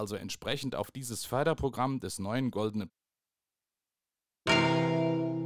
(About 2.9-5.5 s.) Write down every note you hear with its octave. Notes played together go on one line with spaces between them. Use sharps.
C3 E3 A#4 F5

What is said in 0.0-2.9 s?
also entsprechend auf dieses Förderprogramm des neuen Goldenen